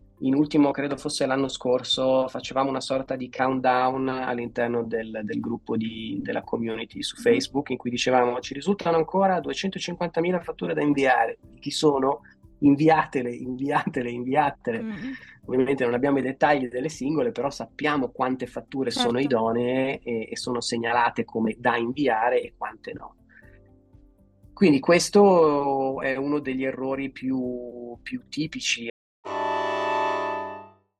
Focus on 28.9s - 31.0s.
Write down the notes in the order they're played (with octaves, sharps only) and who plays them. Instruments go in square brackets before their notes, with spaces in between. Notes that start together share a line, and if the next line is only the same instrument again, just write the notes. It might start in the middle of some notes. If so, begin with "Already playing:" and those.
[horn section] G2 E4 F#4 G#4 D#5 A5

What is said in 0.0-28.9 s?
In ultimo, credo fosse l'anno scorso, facevamo una sorta di countdown all'interno del, del gruppo di, della community su Facebook in cui dicevamo ci risultano ancora 250.000 fatture da inviare. Chi sono? inviatele, inviatele, inviatele. Mm. Ovviamente non abbiamo i dettagli delle singole, però sappiamo quante fatture certo. sono idonee e, e, sono segnalate come da inviare e quante no. Quindi questo è uno degli errori più, più tipici.